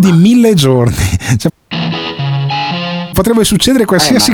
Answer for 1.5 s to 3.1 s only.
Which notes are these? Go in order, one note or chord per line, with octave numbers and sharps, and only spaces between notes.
D3 E3 F3 A#3
E4 G#4 B4
C#3
D3 G#5
F3 C5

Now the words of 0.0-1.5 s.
di mille giorni, cioè